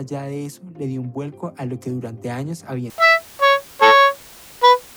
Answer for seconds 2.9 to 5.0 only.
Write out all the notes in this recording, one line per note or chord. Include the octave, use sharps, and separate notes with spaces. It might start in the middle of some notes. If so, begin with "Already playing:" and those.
E5
C#5
A4 C#5
B4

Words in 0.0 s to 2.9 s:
allá de eso, le dio un vuelco a lo que durante años había